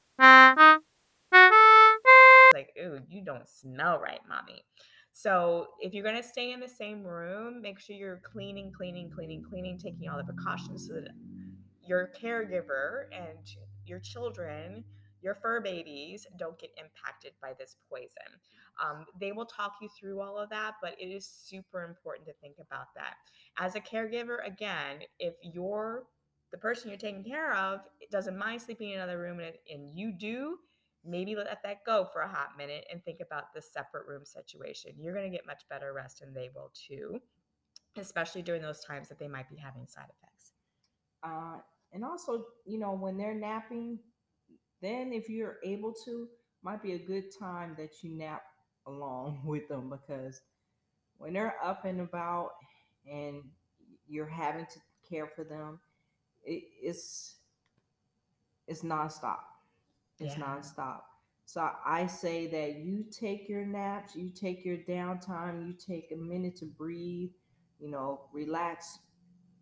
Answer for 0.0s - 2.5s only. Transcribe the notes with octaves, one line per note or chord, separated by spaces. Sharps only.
C4
D#4
F#4
A4
C5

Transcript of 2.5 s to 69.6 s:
like ooh you don't smell right mommy. So if you're going to stay in the same room make sure you're cleaning cleaning cleaning cleaning taking all the precautions so that your caregiver and your children your fur babies don't get impacted by this poison. Um, they will talk you through all of that but it is super important to think about that. As a caregiver again if you're the person you're taking care of doesn't mind sleeping in another room and, and you do maybe let that go for a hot minute and think about the separate room situation. You're going to get much better rest and they will too especially during those times that they might be having side effects. Uh, and also, you know, when they're napping, then if you're able to, might be a good time that you nap along with them because when they're up and about and you're having to care for them, it, it's it's nonstop. It's Yeah. nonstop. So I say that you take your naps, you take your downtime, you take a minute to breathe, you know, relax